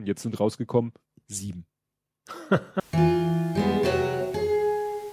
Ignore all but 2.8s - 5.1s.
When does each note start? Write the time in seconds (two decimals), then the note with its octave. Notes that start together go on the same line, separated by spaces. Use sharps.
2.93 E3 F4
3.55 G3 G#3 B3
3.83 C3 F#3 F#4 A4 C#5
4.34 G#4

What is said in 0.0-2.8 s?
Und jetzt sind rausgekommen sieben.